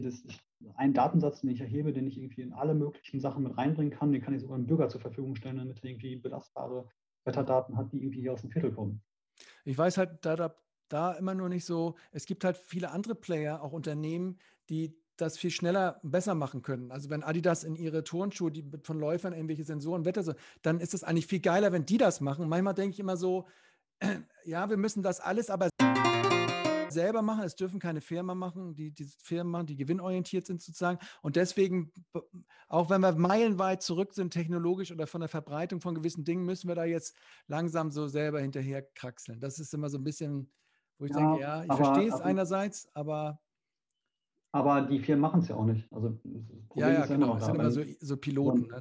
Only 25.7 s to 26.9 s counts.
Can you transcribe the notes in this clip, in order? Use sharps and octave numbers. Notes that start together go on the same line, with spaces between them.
A#2 C4
A#2 G4
F4
A#2
G4
F3 F4
F3 F4
F3 D#4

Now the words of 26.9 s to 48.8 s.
selber machen. Es dürfen keine Firmen machen, die die Firmen machen, die gewinnorientiert sind sozusagen. Und deswegen, auch wenn wir meilenweit zurück sind technologisch oder von der Verbreitung von gewissen Dingen, müssen wir da jetzt langsam so selber hinterher kraxeln. Das ist immer so ein bisschen, wo ich ja, denke, ja, ich verstehe es einerseits, aber aber die Firmen machen es ja auch nicht. Also, ja, ja, genau. Es sind immer so, so Piloten ne,